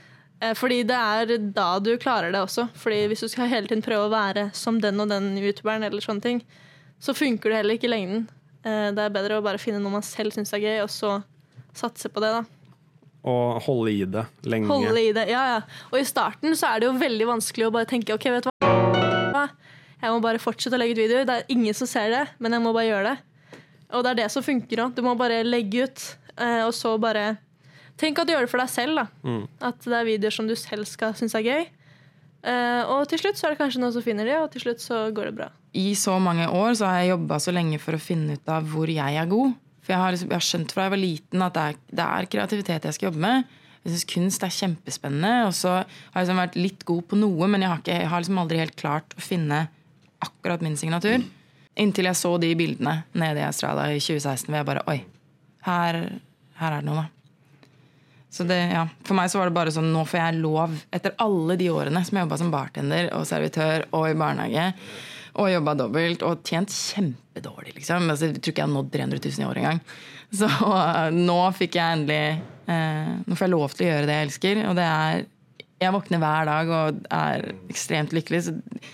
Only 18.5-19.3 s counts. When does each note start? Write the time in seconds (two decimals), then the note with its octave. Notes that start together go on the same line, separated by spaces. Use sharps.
18.61 A#2 F#3 C#4 G5
18.94 F#5
19.02 E5
19.11 F#5